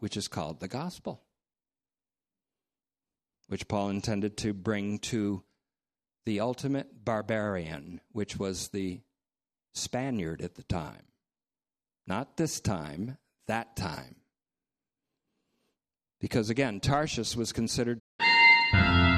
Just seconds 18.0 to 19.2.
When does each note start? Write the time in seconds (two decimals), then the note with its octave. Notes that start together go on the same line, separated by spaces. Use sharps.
18.20 A#5 C7
18.73 F2 E5 F5